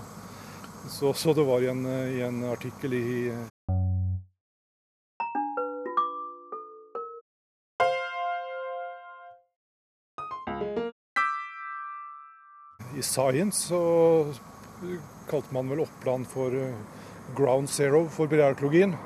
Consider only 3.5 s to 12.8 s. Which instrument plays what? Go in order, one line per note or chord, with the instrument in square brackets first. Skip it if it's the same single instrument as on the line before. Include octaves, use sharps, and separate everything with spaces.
[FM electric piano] F#2
[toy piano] A#5
D4
B4
F4
D6
A4
A#4
[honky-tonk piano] C5 F5
[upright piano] D#6
C6
C#2
G#3
A#3
[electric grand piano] D6 E6 G6 B6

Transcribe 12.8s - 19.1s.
i Science, så kalte man vel Oppland for eh, ground zero for brearkeologien.